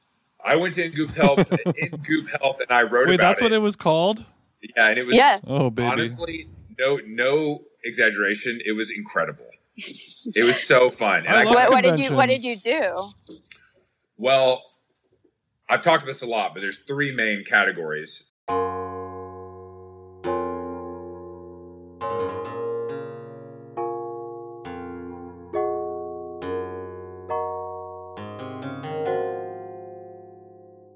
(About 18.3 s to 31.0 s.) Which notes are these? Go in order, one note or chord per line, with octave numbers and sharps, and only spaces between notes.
F#2 A#4 F5 G#5 C6
F2 F4 A#4 C#5 G#5 C6
A#2 C#5 G#5 C6
G#2
F#2
G#2
A#2
C#3
F4 A#4 F5 G#5 C#6
F2
F4 G#4 D#5 F#5 C#6
F#2
A#4 D#5 F#5 A#5 C#6
G#2
C3
C#3
D#3
F3 F#4 C5 F#5